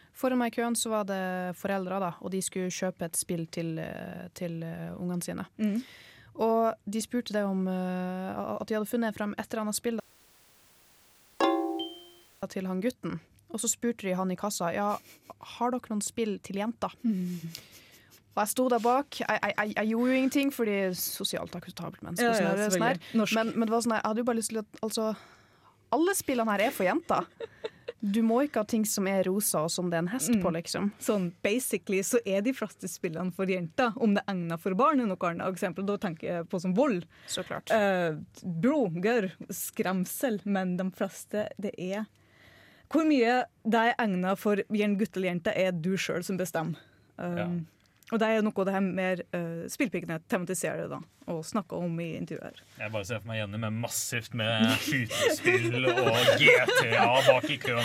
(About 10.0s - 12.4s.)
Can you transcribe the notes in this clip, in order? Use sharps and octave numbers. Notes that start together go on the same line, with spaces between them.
E4 F4 G4 C#5 G5
G7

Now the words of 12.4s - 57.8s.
da, til han gutten. Og så spurte de han i kassa ja, har dere noen spill til jenter. Og jeg sto der bak. Jeg, jeg, jeg, jeg gjorde jo ingenting, fordi sosialt akseptabelt menneske. Ja, sånn ja, sånn. Men, men det var sånn, jeg hadde jo bare lyst til at altså, alle spillene her er for jenter. Du må ikke ha ting som er rosa og som det er en hest på, liksom. Sånn basically så er de fleste spillene for jenter. Om det er egnet for barn, er noe annet. Eksempel, da tenker jeg på som vold. Så klart. Eh, blod, gørr, skremsel. Men de fleste, det er hvor mye det er egnet for gutt eller jente, er du sjøl som bestemmer. Um, Og det er noe av det her mer uh, spillpikene tematiserer da, og snakker om i intervjuet. Jeg bare ser for meg Jenny med massivt med skytespill og GTA bak i køen